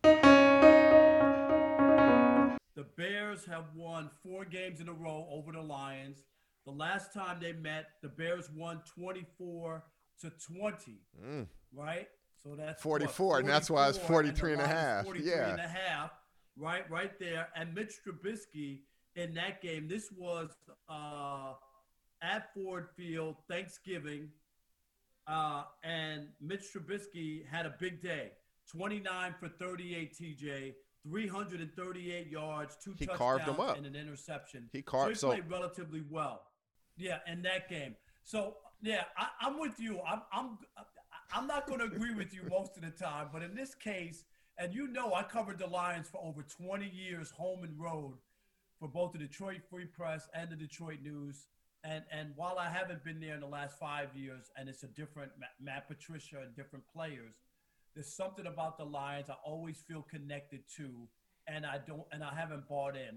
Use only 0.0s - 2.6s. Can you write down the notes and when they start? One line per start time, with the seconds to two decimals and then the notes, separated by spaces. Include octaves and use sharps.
0.04 D#4
0.23 C#4
0.62 D#4
0.91 D#4
1.20 C#4
1.49 D#4
1.79 C#4
1.88 D#4
1.98 C#4
2.08 B3
2.37 C#4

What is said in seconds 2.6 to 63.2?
the Bears have won four games in a row over the Lions. The last time they met, the Bears won 24 to 20. Mm. Right? So that's 44, what, and that's why it's 43 and, and a half. 43 yeah. and a half, right, right there. And Mitch Trubisky in that game, this was uh, at Ford Field, Thanksgiving, uh, and Mitch Trubisky had a big day. 29 for 38, TJ, 338 yards, two he touchdowns, carved him up. and an interception. He carved. So he played so, relatively well. Yeah, in that game. So yeah, I, I'm with you. I'm I'm I'm not going to agree with you most of the time, but in this case, and you know, I covered the Lions for over 20 years, home and road, for both the Detroit Free Press and the Detroit News. And and while I haven't been there in the last five years, and it's a different Matt Patricia and different players, there's something about the Lions I always feel connected to, and I don't, and I haven't bought in.